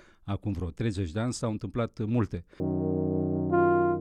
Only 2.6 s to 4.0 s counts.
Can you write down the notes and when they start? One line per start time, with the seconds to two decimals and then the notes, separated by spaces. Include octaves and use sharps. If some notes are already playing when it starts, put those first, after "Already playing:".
Already playing: F#2 D#3
3.50 F4